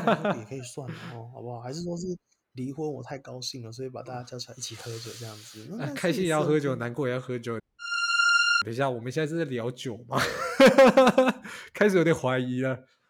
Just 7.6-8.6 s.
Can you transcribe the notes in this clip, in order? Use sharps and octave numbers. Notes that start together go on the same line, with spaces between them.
F6